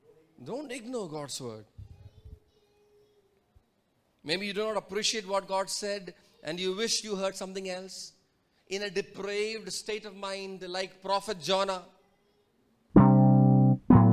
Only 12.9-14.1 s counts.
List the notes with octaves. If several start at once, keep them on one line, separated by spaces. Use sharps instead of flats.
C3 G3 D4
A2 F#3 B3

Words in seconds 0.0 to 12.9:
Don't ignore God's word. Maybe you do not appreciate what God said and you wish you heard something else. In a depraved state of mind, like Prophet Jonah.